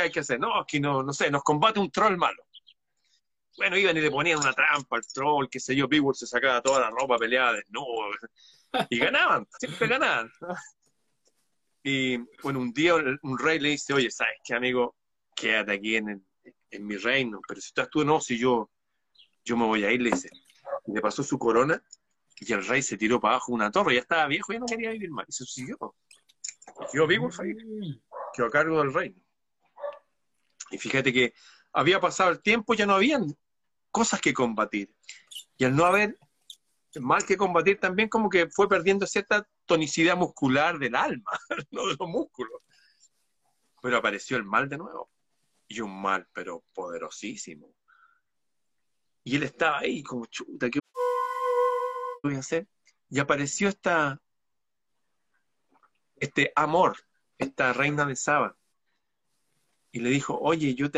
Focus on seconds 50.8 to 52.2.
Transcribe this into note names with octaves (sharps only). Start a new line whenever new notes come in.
B4 C6